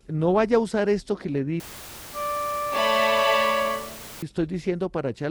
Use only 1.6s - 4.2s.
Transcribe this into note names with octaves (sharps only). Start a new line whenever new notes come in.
D5
A3 C#5 B5